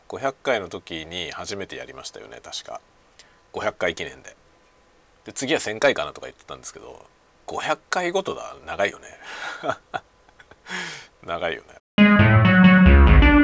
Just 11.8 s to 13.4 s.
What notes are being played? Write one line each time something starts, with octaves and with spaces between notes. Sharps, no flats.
G#3
A2
F#3
F#3
C#2
G#1
D4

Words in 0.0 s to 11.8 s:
500回の時に初めてやりましたよね確か。500回記念で。で次は1000回かなとか言ってたんですけど 500回ごとだ長いよね。長いよね。